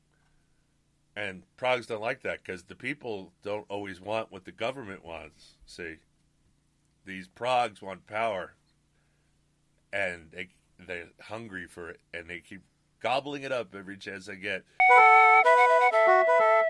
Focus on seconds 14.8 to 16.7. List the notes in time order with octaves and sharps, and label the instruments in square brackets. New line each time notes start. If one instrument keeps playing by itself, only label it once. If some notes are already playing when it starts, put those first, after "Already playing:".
Already playing: [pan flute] F#5
[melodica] B4
A4
[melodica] B4 [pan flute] E5
[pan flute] F#5
E5
F#5
[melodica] A4 [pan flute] E5
[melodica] F#4
B4
A4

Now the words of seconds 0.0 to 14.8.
And progs don't like that because the people don't always want what the government wants. See, these progs want power, and they they're hungry for it, and they keep gobbling it up every chance I get.